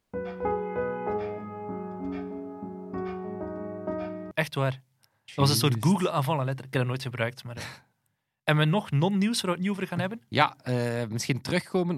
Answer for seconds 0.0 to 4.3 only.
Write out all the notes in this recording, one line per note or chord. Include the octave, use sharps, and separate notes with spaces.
F#3 B4
B4
F#3 G#4
B2 B4
G#2 G#4
G#2
F#3
F#2
F#2
F#3
F#3 F#4
G#2
D#4
G#2
F#3 D#4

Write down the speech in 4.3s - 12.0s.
Echt waar. Dat was een soort. Google avant la lettre. Ik heb dat nooit gebruikt. Maar, eh. En we nog non-nieuws waar we het niet over gaan hebben? Ja, eh, misschien terugkomen